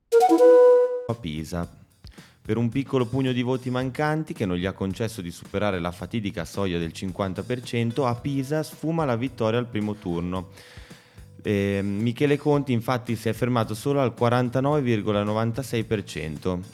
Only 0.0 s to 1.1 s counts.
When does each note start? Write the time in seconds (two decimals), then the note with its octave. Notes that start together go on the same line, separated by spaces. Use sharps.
0.12 A#4
0.21 F#5
0.30 E4
0.39 B4